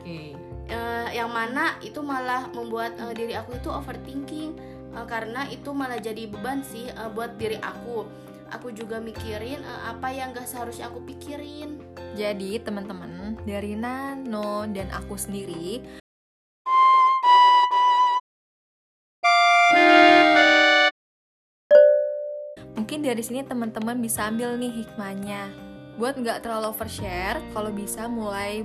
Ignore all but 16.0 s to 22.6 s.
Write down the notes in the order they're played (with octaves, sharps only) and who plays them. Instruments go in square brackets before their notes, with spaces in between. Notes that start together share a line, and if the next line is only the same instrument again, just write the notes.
[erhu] C6
B5
B5
[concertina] F5 [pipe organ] D6
[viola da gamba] D#4 G4 [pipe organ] F4
[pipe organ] D5 F#5
[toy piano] C5 D5